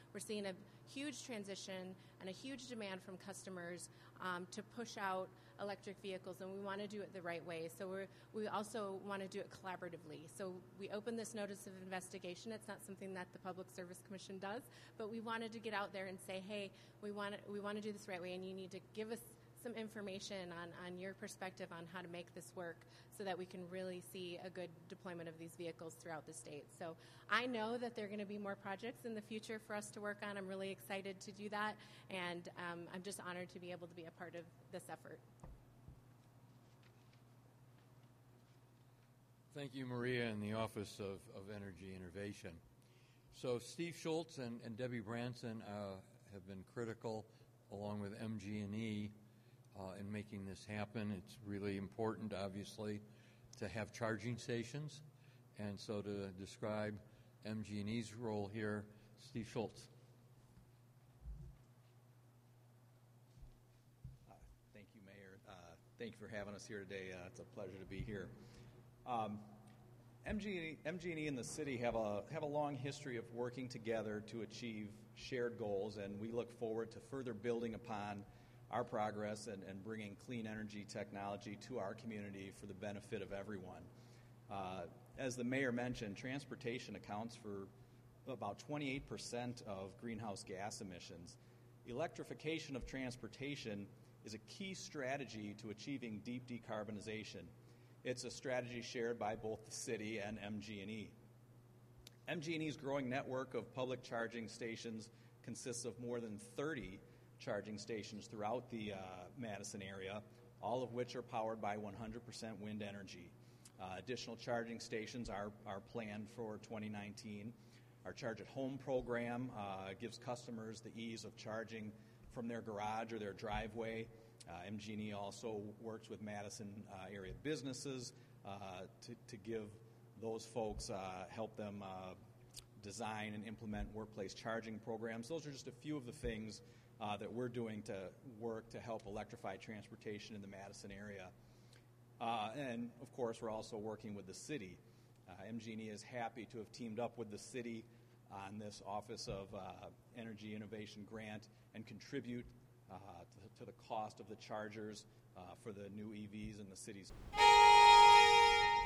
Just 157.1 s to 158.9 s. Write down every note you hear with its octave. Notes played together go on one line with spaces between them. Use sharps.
G#4 A#4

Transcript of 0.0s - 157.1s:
We're seeing a huge transition and a huge demand from customers um, to push out electric vehicles, and we want to do it the right way. So we we also want to do it collaboratively. So we open this notice of investigation. It's not something that the Public Service Commission does, but we wanted to get out there and say, hey, we want to, we want to do this right way, and you need to give us some information on, on your perspective on how to make this work so that we can really see a good deployment of these vehicles throughout the state. So I know that there are going to be more projects in the future for us to work on. I'm really excited to do that, and um, I'm just honored to be able to be a part of this effort. Thank you, Maria, and the Office of, of Energy Innovation. So, Steve Schultz and, and Debbie Branson uh, have been critical, along with MG&E, uh, in making this happen. It's really important, obviously, to have charging stations. And so, to describe MG&E's role here, Steve Schultz. Thank you, Mayor. Uh, thank you for having us here today. Uh, it's a pleasure to be here. Um, MG&E, MG&E and the city have a have a long history of working together to achieve shared goals, and we look forward to further building upon our progress and, and bringing clean energy technology to our community for the benefit of everyone. Uh, as the mayor mentioned, transportation accounts for about 28% of greenhouse gas emissions. Electrification of transportation is a key strategy to achieving deep decarbonization. It's a strategy shared by both the city and MG&E. MG&E's growing network of public charging stations consists of more than 30 charging stations throughout the uh, Madison area, all of which are powered by 100% wind energy. Uh, additional charging stations are, are planned for 2019. Our Charge at Home program uh, gives customers the ease of charging from their garage or their driveway. Uh, MG&E also works with Madison uh, area businesses uh, to, to give those folks, uh, help them design and implement workplace charging programs. Those are just a few of the things uh, that we're doing to work to help electrify transportation in the Madison area. Uh, and of course, we're also working with the city. Uh, MG&E is happy to have teamed up with the city on this Office of uh, Energy Innovation grant and contribute uh, to, to, the cost of the chargers uh, for the new EVs in the city's